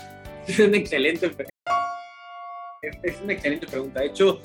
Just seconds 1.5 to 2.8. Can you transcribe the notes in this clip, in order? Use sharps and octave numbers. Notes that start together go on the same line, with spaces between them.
F5 C#6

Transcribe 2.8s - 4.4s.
es una excelente pregunta. De hecho,